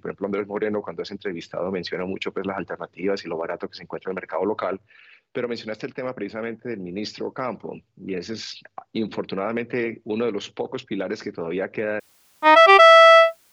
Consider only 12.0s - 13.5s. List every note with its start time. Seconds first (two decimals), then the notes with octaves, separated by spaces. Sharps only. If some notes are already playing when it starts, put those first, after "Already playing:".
12.44 D#4
12.56 E5
12.67 G4
12.79 E5